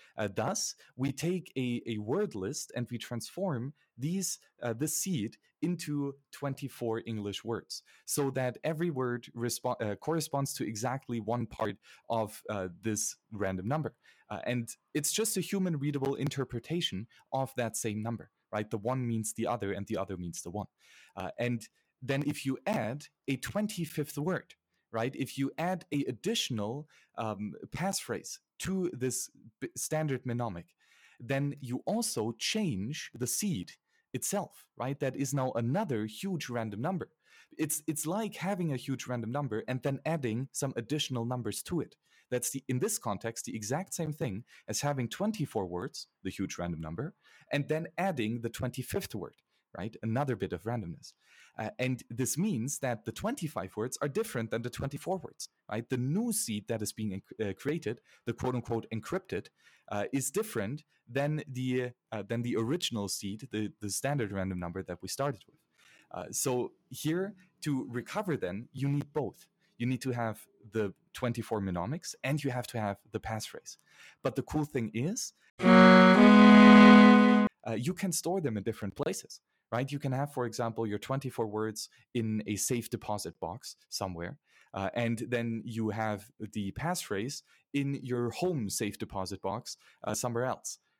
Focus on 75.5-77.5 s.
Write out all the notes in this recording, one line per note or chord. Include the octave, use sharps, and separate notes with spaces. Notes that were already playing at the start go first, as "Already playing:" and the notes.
F#3 A#3
G#3 B3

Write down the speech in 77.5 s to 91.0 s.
uh, you can store them in different places right? You can have, for example, your 24 words in a safe deposit box somewhere, uh, and then you have the passphrase in your home safe deposit box uh, somewhere else.